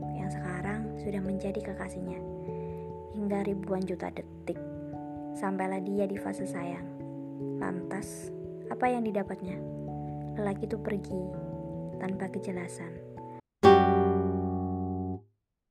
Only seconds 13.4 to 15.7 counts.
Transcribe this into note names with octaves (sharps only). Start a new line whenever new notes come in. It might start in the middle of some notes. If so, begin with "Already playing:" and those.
F#2 G3 F#4 G4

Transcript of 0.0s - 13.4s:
yang sekarang sudah menjadi kekasihnya. Hingga ribuan juta detik, sampailah dia di fase sayang. Lantas, apa yang didapatnya? Lelaki itu pergi tanpa kejelasan.